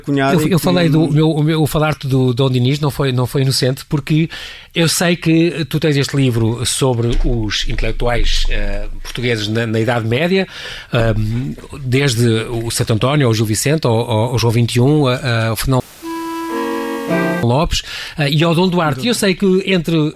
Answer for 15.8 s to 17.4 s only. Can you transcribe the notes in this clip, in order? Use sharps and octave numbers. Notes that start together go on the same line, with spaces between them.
E4
A#3 C#4
D3 F3 E4 G4 B4 C5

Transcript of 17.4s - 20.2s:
Lopes uh, e ao Dom Duarte. E eu sei que entre.